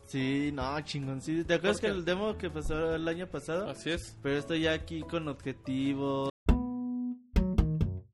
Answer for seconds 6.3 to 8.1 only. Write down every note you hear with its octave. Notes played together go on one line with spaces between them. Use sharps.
B3
F#3
D#3
F#2